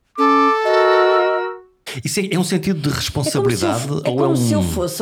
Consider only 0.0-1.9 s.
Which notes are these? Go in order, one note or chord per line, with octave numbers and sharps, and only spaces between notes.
C#4 A4 D6
F#4 A#4 D#5 E6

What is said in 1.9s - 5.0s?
Isso é, é, um sentido de responsabilidade? É como se eu, é ou como é um... se eu fosse